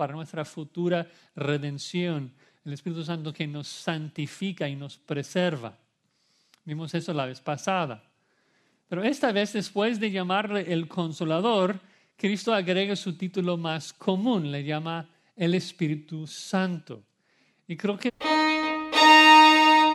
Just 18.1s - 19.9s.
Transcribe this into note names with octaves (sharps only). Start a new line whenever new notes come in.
D#4
D#4 A#5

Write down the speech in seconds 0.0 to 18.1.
para nuestra futura redención. El Espíritu Santo que nos santifica y nos preserva. Vimos eso la vez pasada. Pero esta vez, después de llamarle el consolador, Cristo agrega su título más común, le llama el Espíritu Santo. Y creo que